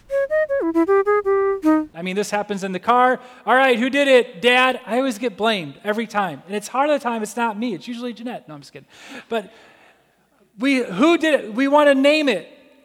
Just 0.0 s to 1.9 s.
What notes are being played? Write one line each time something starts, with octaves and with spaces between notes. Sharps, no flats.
C#5
D#5
C#5
E4
E4
G4
G#4
G4
D#4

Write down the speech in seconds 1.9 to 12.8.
I mean, this happens in the car. All right, who did it? Dad. I always get blamed every time. And it's hard of the time it's not me. It's usually Jeanette. No, I'm just kidding. But we who did it? We want to name it.